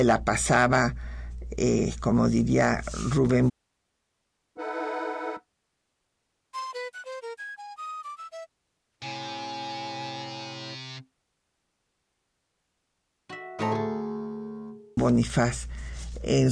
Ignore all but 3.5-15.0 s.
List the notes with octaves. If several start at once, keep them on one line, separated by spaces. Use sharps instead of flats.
D#4 E4 A4 B4 F#5
C6
B4
F#6
C5
A#4
G#6
G#5
D#6
D6
E6
E5
A2 C3 G#5
F#4 E5
A2 A3 C4 D#4 A#5
D2 G#4 A4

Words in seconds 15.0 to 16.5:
Bonifaz, en